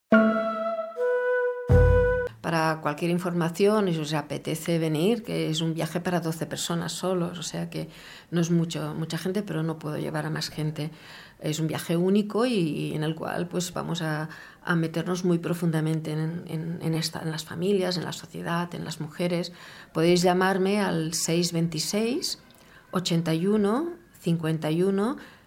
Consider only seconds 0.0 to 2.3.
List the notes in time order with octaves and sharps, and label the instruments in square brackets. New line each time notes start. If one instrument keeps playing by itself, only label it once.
[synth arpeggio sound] A3 C#6 F6 [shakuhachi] E5
[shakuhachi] B4
[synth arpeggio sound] G#1 F2 B2 [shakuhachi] B4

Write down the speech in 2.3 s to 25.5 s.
para cualquier información y si os apetece venir, que es un viaje para 12 personas solos, o sea que no es mucho, mucha gente, pero no puedo llevar a más gente. Es un viaje único y, en el cual pues vamos a, a meternos muy profundamente en, en, en, esta, en las familias, en la sociedad, en las mujeres. Podéis llamarme al 626 81 51